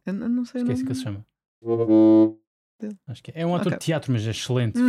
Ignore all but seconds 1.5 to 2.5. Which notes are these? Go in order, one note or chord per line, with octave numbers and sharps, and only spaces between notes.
A#2
A#2
A2